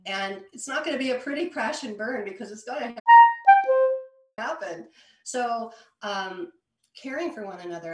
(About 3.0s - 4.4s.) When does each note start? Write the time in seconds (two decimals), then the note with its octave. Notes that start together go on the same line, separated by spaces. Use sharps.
3.08 A#5
3.48 G5
3.68 C5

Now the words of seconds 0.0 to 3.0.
And it's not going to be a pretty crash and burn because it's going to